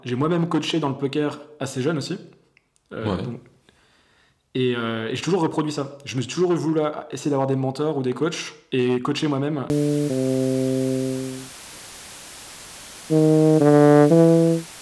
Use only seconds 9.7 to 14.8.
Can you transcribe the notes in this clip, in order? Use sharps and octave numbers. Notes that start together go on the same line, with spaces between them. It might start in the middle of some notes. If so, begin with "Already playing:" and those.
Already playing: D3
C3
D#3
D3
E3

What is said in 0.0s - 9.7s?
J'ai moi-même coaché dans le poker assez jeune aussi. Euh, Ouais. donc- et, euh, et j'ai toujours reproduit ça. Je me suis toujours voulu essayer d'avoir des mentors ou des coachs et coacher moi-même.